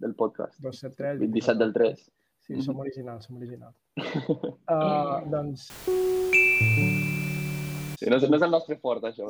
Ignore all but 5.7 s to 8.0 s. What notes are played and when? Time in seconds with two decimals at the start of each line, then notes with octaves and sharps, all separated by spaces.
5.87 F#4
6.33 D7 E7
6.61 A2
6.77 D3 F#3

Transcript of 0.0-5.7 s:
Del podcast. 273. 27 del 3. Sí, som originals, som originals. Uh, doncs...